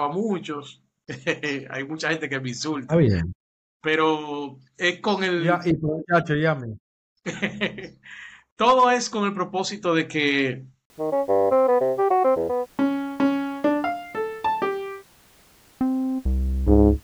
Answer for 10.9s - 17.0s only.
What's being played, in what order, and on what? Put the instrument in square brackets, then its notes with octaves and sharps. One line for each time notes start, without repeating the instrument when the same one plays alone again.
[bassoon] D#3
C#4
G2
C4
B3
C3
G4
F#4
C4
E2
B3
[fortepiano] C#4
C#4
D4
F5
A4
A5
G4
[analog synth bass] C4
C2
[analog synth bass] C#2 [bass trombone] G#2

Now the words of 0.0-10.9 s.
a muchos. Hay mucha gente que me insulta, bien. pero es con el... Ya, y tu muchacho, mí. Todo es con el propósito de que